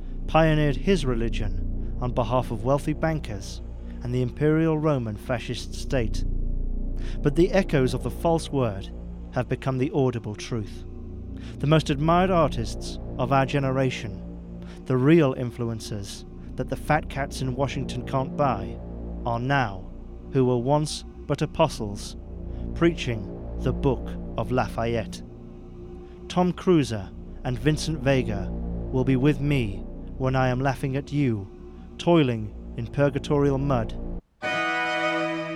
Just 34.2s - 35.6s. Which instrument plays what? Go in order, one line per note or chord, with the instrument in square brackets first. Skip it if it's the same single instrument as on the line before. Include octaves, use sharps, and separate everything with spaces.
[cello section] E3 E4 D#5 [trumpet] F#5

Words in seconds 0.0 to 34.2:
pioneered his religion on behalf of wealthy bankers and the imperial Roman fascist state. But the echoes of the false word have become the audible truth. The most admired artists of our generation, the real influencers that the fat cats in Washington can't buy, are now, who were once but apostles, preaching the Book of Lafayette. Tom Cruiser and Vincent Vega will be with me when I am laughing at you, toiling in purgatorial mud